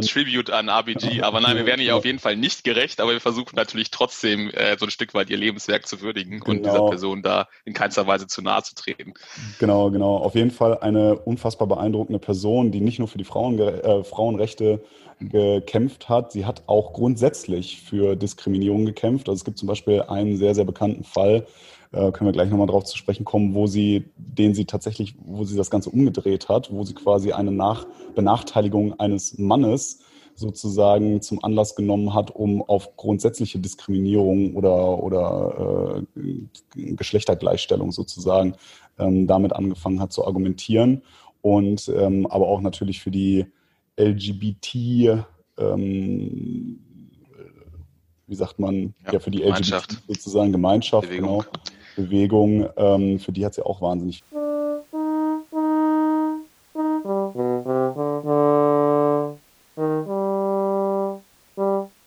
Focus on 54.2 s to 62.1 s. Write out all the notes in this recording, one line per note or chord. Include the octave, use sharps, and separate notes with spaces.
D4
D#4
D#4
D#4
G3
B2
C3
D3
D3
D#3
G3
G3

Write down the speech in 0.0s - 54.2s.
Tribute an RBG. Aber nein, wir werden ihr auf jeden Fall nicht gerecht, aber wir versuchen natürlich trotzdem äh, so ein Stück weit ihr Lebenswerk zu würdigen genau. und dieser genau. Person da in keinster Weise zu nahe zu treten. Genau, genau. Auf jeden Fall eine unfassbar beeindruckende Person, die nicht nur für die Frauen, äh, Frauenrechte gekämpft hat. Sie hat auch grundsätzlich für Diskriminierung gekämpft. Also es gibt zum Beispiel einen sehr, sehr bekannten Fall, äh, können wir gleich nochmal drauf zu sprechen kommen, wo sie, den sie tatsächlich, wo sie das Ganze umgedreht hat, wo sie quasi eine Nach Benachteiligung eines Mannes sozusagen zum Anlass genommen hat, um auf grundsätzliche Diskriminierung oder, oder äh, Geschlechtergleichstellung sozusagen ähm, damit angefangen hat zu argumentieren. Und ähm, aber auch natürlich für die LGBT ähm, wie sagt man, ja, ja für die LGBT sozusagen Gemeinschaft, Bewegung. genau. Bewegung, ähm, für die hat sie auch wahnsinnig